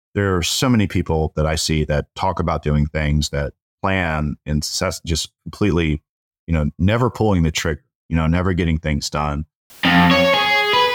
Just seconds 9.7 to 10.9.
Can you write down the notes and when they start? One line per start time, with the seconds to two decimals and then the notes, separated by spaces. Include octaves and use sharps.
9.85 F2
10.11 C#5
10.34 G#4
10.73 B4